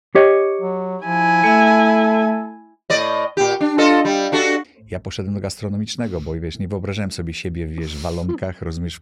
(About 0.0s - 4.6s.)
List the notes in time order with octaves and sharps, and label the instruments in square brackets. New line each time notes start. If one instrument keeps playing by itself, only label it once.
[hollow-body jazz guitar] G4 C#5 D#5
[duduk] F#3
[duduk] F3 [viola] E4 G#5
[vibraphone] A3 E5 [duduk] A4
[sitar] A2 D5 D#5
A#2 G4
D4
F4 A4 D#5
G3
D4 F#4 A4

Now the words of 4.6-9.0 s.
Ja poszedłem do gastronomicznego, bo wiesz, nie wyobrażałem sobie siebie, wiesz, w walonkach, rozumiesz, w